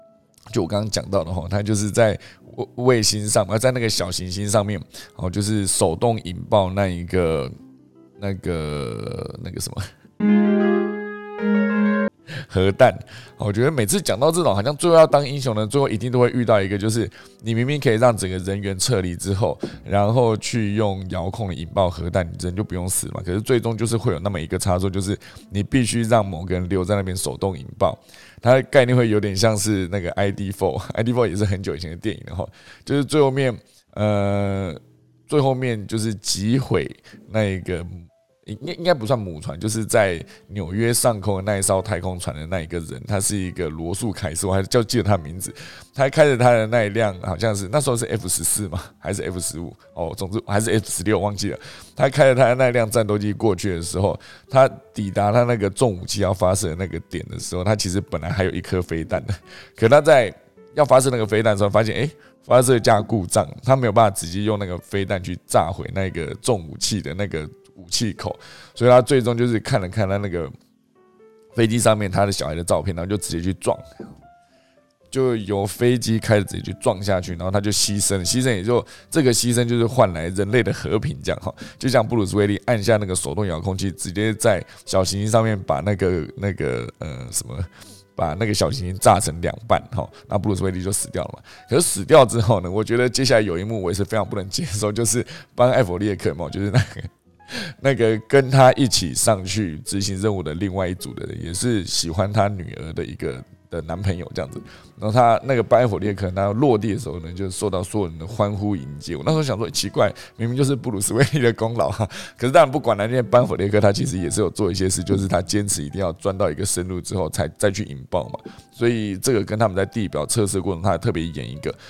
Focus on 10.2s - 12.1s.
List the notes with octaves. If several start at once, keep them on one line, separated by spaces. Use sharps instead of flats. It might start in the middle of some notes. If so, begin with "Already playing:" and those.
Already playing: G#3 D#4
F4
G4
G#4
G#3 A#4
C#5
G#3 C5
C#5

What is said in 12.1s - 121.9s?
核弹，我觉得每次讲到这种，好像最后要当英雄的，最后一定都会遇到一个，就是你明明可以让整个人员撤离之后，然后去用遥控引爆核弹，你人就不用死嘛。可是最终就是会有那么一个插座，就是你必须让某个人留在那边手动引爆。它的概念会有点像是那个 ID Four，ID Four 也是很久以前的电影了哈，就是最后面，呃，最后面就是击毁那一个。应应该不算母船，就是在纽约上空的那一艘太空船的那一个人，他是一个罗素凯斯，我还叫记得他名字。他开着他的那一辆，好像是那时候是 F 十四嘛，还是 F 十五？哦，总之还是 F 十六，忘记了。他开着他的那辆战斗机过去的时候，他抵达他那个重武器要发射的那个点的时候，他其实本来还有一颗飞弹的，可他在要发射那个飞弹的时候，发现哎，发射架故障，他没有办法直接用那个飞弹去炸毁那个重武器的那个。武器口，所以他最终就是看了看他那个飞机上面他的小孩的照片，然后就直接去撞，就由飞机开始直接去撞下去，然后他就牺牲，牺牲也就这个牺牲就是换来人类的和平，这样哈，就像布鲁斯威利按下那个手动遥控器，直接在小行星上面把那个那个呃什么，把那个小行星炸成两半哈，那布鲁斯威利就死掉了嘛。可是死掉之后呢，我觉得接下来有一幕我也是非常不能接受，就是帮艾弗列克嘛，就是那个。那个跟他一起上去执行任务的另外一组的人，也是喜欢他女儿的一个的男朋友这样子。然后他那个班弗列克，他落地的时候呢，就受到所有人的欢呼迎接。我那时候想说，奇怪，明明就是布鲁斯威利的功劳哈。可是当然不管了，因为班弗列克他其实也是有做一些事，就是他坚持一定要钻到一个深入之后才再去引爆嘛。所以这个跟他们在地表测试过程，他特别演一个，